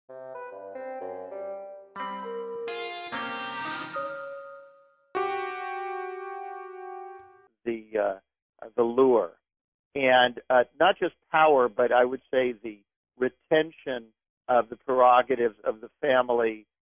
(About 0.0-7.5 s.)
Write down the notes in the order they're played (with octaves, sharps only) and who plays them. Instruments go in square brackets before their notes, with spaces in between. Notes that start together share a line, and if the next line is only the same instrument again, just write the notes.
[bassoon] C3
B4
G2
C4
F#2
G3
[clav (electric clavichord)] G3 C4 [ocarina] B5
[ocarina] A#4
[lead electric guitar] F4 [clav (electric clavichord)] G#4
[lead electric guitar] C2 G4 [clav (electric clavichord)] A#3 C4 C#4 [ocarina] A#5
[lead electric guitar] C#3 F3 [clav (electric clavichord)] D#4
[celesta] C#5 D#6 F6
[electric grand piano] F#4 G4